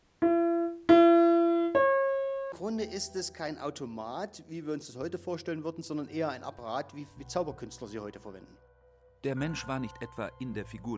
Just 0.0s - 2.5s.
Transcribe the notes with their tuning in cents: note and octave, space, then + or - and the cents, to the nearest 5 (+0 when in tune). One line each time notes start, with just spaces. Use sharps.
E4 +45
E4 +45
C#5 -35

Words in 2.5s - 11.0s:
Grunde ist es kein Automat, wie wir uns das heute vorstellen würden, sondern eher ein Apparat, wie, wie Zauberkünstler sie heute verwenden. Der Mensch war nicht etwa in der Figur